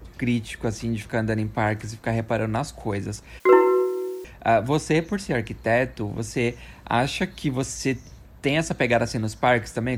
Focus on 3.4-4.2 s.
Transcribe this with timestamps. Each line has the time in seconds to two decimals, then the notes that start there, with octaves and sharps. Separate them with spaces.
3.45 F#4
3.49 B4
3.53 E4